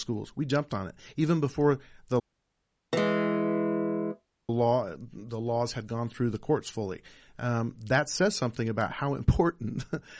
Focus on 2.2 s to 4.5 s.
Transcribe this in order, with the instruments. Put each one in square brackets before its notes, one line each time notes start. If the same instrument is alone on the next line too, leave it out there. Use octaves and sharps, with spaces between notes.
[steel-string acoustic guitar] E3 G#3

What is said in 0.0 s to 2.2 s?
schools. We jumped on it even before the